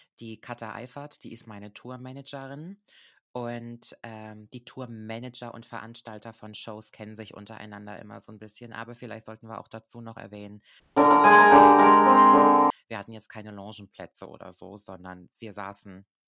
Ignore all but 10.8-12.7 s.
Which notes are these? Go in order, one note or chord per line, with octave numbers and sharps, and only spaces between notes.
D3 A#4 A#5
A#4 A#5
G#3 G#4 G#5
A#4 A#5
D3 G4 G5
G#3 A#4 A#5
C4
D3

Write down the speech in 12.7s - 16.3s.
wir hatten jetzt keine Longenplätze oder so, sondern wir saßen